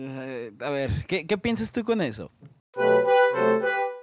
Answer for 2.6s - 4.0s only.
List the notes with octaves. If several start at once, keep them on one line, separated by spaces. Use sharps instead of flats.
B2 F#3 A3 G4 B4
G4 B4
C3 F#3 A3 A4 C5
G4 B4